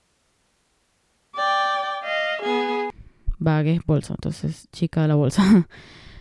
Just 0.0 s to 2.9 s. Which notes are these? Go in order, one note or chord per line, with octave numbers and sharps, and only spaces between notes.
D5 G5
D#5 F5
B3 G#4